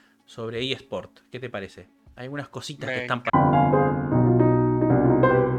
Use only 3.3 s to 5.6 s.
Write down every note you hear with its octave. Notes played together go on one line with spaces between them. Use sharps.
G1 F2 C3 G5 B5
F5 G#5
G#4 C5
B1 B2 D#4
F4
D#4
D#4
C2 B2 D4
F4
D#4
C5
G4 B4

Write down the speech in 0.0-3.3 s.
sobre eSport. ¿Qué te parece? Hay algunas cositas que están encanta.